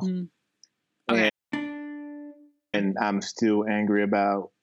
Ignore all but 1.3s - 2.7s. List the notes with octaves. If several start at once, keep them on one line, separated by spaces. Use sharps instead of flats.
D4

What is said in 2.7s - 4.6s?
And I'm still angry about.